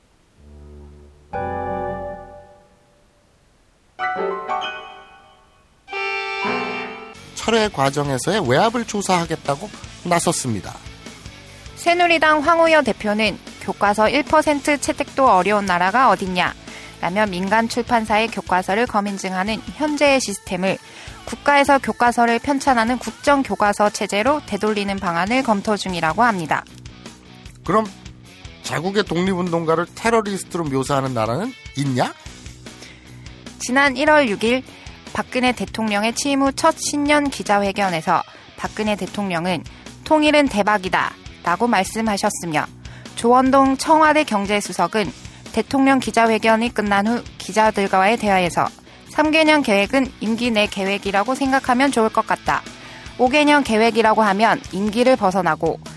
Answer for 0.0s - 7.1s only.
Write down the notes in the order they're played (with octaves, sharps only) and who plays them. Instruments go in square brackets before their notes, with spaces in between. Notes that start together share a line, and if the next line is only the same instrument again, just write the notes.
[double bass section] D2
[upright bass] F1 [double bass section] C3 F#3 G#3 [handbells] B4 G5 G#5 [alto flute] D5
[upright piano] F#5 D6 E6 F#6 B6
F#3 G3 G4 A4 D#5
C6
D#5 F#5 G5 A5 C#6 D6
F#6 D#7 F#7 G7
[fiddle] G4 A4
[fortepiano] B1 G#3 B5